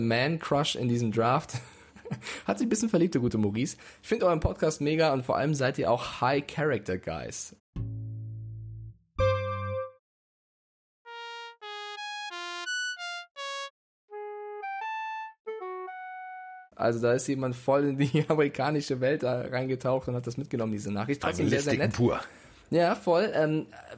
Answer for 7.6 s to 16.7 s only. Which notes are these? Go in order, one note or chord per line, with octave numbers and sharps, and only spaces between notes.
A1
G2 C5 D6
A#4
G#4
G#5
F4
F#6
F5
C#5
G#4
G5
A5
A4
F#4
F#5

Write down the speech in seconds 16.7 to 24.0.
Also da ist jemand voll in die amerikanische Welt da reingetaucht und hat das mitgenommen, diese Nachricht. Trotzdem sehr, sehr nett. pur. Ja, voll. Ähm,